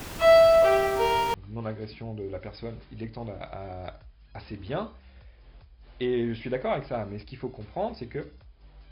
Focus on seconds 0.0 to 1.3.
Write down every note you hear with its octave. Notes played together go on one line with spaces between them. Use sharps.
E5
G4
A#4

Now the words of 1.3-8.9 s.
non-agression de la personne, ils l'étendent à, ses biens. Et je suis d'accord avec ça, mais ce qu'il faut comprendre, c'est que